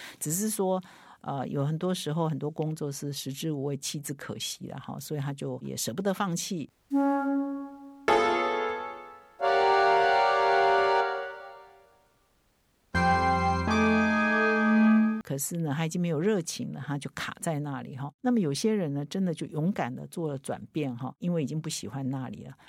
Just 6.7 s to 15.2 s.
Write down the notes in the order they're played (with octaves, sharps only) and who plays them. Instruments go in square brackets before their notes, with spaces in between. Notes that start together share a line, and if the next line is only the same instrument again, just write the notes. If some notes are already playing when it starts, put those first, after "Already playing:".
[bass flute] C#4
[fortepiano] B3 F4 G#4 A4 C#5
[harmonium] G4 A#4 C#5 D5 F5 F#5
[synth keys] F2 G5 C7 [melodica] G3 C5
[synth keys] A3 D6 [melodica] D#4 G#4 G#5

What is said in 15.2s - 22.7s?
可是呢，他已经没有热情了，他就卡在那里哈。那么有些人呢，真的就勇敢的做了转变哈，因为已经不喜欢那里了。